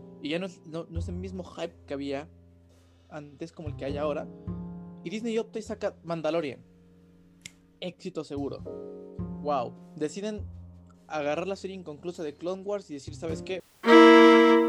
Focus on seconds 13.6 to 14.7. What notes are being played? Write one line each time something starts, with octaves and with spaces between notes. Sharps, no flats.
A#3 E4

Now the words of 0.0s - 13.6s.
y ya no es, no es el mismo hype que había antes como el que hay ahora. Y Disney opta y saca Mandalorian éxito seguro. Wow. Deciden agarrar la serie inconclusa de Clone Wars y decir, ¿sabes qué?